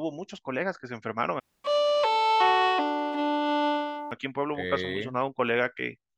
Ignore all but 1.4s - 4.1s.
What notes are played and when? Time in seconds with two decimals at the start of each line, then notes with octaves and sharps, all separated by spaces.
1.66 D5
2.04 A4
2.41 F#4
2.78 D4
3.16 D4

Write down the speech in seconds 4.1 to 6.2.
Aquí en Pueblo hubo un caso muy sonado, un colega que,